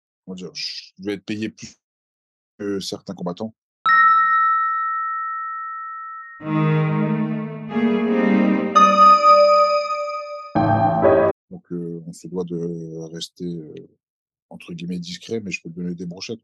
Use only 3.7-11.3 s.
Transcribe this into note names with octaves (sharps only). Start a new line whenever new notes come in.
E6 A#6
D#3 G#3
A3
G3 A3 A#3 G#4
G3 A#3 C4 D#4
D5 D#6
A1 G5
E4 G4 C#5 D#5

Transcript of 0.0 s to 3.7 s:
comment dire, je vais être payé plus que certains combattants.